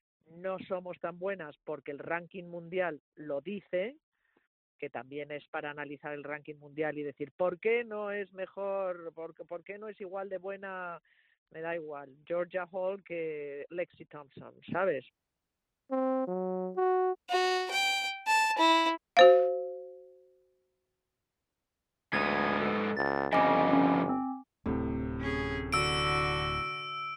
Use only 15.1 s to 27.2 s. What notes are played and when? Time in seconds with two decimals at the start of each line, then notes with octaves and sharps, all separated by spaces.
15.91 C4
16.27 F#3
16.76 F#4
17.30 F#4
17.71 G5
18.27 A5
18.58 E4
19.17 F#4 C5 F5
22.13 D2 G#2 B3 G#6
22.62 A4
22.97 C#2 A6
23.33 G1 F2 C#3 D#5 G#5 D6
23.73 C#4
24.09 C4
24.66 D1 A2 C3
25.21 C#4 G#4
25.73 D3 F#4 E6 D7